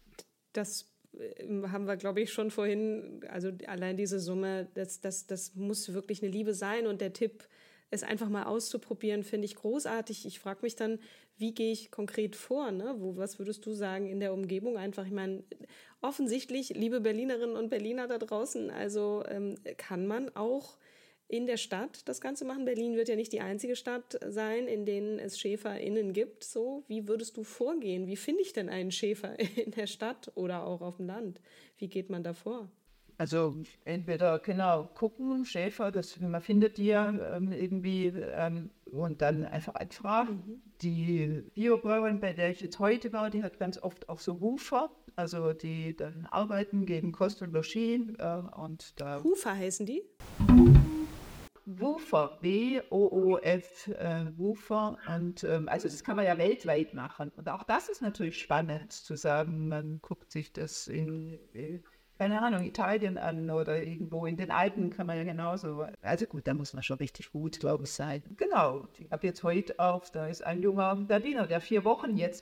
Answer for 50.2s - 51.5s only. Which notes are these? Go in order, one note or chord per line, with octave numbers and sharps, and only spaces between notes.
G3
B3
F4
C#3
D#4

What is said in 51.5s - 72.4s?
Woofer, W-O-O-F, äh, Woofer. Und ähm, also das kann man ja weltweit machen. Und auch das ist natürlich spannend zu sagen, man guckt sich das in, in keine Ahnung, Italien an oder irgendwo in den Alpen kann man ja genauso. Also gut, da muss man schon richtig gut, glaube ich, sein. Genau, ich habe jetzt heute auch, da ist ein junger Berliner, der vier Wochen jetzt